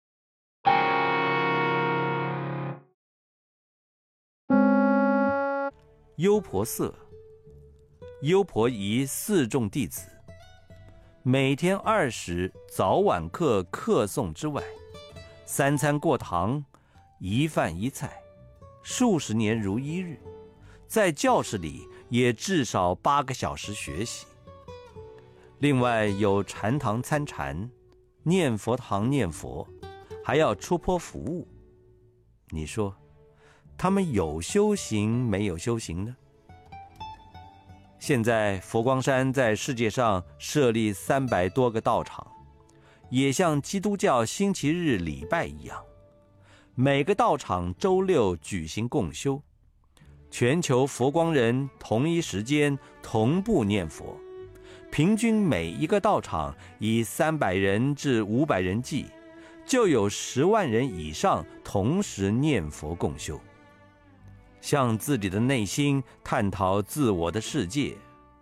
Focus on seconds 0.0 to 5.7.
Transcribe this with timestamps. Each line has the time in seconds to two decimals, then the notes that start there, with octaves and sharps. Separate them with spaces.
0.66 C#3 F3 F#4 A#4 G5 G#5
4.50 G#3 C4 C#4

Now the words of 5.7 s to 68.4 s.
优婆塞、优婆夷四众弟子，每天二十早晚课课诵之外，三餐过堂，一饭一菜，数十年如一日，在教室里也至少八个小时学习。另外有禅堂参禅，念佛堂念佛，还要出坡服务。你说？他们有修行没有修行呢？现在佛光山在世界上设立三百多个道场，也像基督教星期日礼拜一样，每个道场周六举行共修，全球佛光人同一时间同步念佛，平均每一个道场以三百人至五百人计，就有十万人以上同时念佛共修。向自己的内心探讨自我的世界，